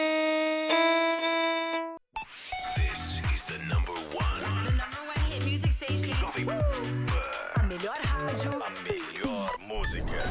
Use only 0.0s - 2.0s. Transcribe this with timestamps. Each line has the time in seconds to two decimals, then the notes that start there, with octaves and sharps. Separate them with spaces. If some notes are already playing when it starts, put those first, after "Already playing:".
Already playing: D#4
0.69 E4
1.20 E4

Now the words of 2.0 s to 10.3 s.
This is the number music station. Jovem Pan. A melhor rádio. A melhor música.